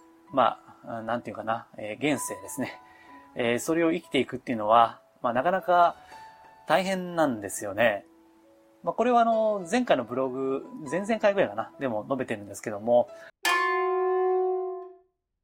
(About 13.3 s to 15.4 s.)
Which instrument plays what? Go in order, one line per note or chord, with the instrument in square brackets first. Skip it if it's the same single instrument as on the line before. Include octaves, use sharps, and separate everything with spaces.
[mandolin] F4 C#6 [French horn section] F#4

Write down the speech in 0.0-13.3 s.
まあ、なんていうかな、えー、現世ですね。えー、それを生きていくっていうのは、まあ、なかなか大変なんですよね。まあ、これはあの、前回のブログ、前々回ぐらいかな、でも述べてるんですけども、